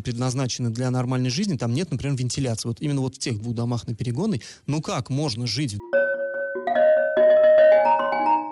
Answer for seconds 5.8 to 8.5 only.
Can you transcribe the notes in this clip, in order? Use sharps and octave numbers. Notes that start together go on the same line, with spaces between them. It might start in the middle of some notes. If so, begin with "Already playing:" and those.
Already playing: F4
C#5
C#5
C#5
F#4
F5
C#5 D#5
C#5
F#4 D#5
D#5
A#4
D#5
C#5 D#5
G#5
C#5
A#5
C#5 C6
G#5
D#4
A#5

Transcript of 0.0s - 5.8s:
предназначены для нормальной жизни, там нет, например, вентиляции. Вот именно вот в тех двух домах на Перегонной, ну как можно жить в